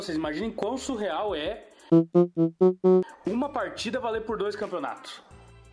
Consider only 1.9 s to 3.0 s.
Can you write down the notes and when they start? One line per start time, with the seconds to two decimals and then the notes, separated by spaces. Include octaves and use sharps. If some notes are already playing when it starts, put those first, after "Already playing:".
1.91 E3
2.14 F3
2.37 E3
2.61 F#3
2.84 F#3